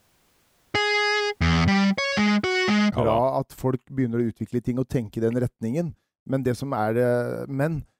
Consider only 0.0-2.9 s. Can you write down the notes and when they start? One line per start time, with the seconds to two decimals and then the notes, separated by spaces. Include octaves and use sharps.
0.75 G#4
1.41 E2
1.68 G3
1.98 C#5
2.17 G#3
2.44 F#4
2.68 G#3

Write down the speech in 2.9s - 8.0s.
bra at folk begynner å utvikle ting og tenke i den retningen, men det som er Men